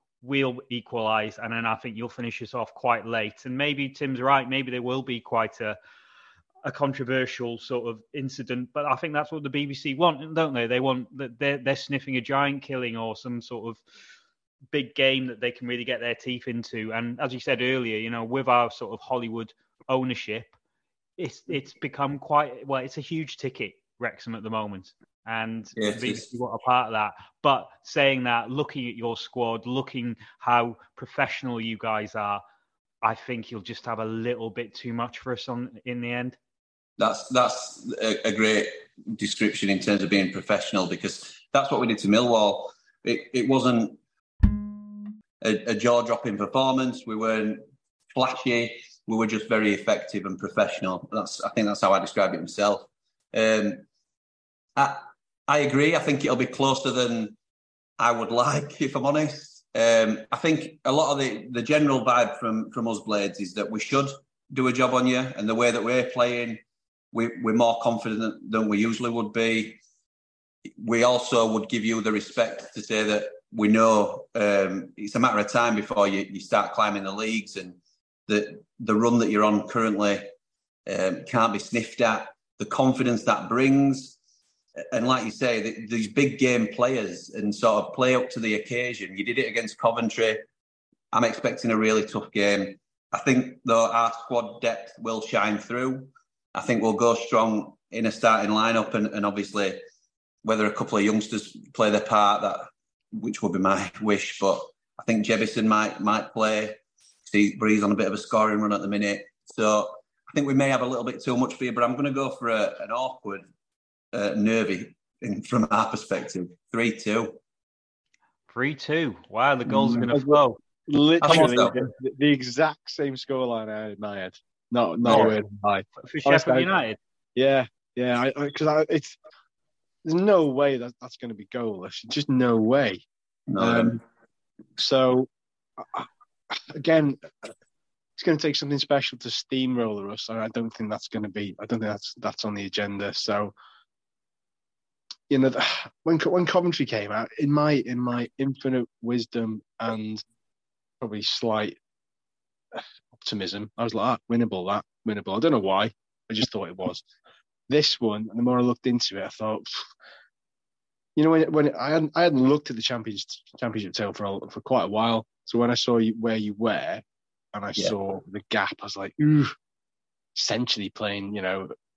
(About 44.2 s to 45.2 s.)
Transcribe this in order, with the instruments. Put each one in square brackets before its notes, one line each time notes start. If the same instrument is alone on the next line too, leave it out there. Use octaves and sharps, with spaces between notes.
[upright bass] G#3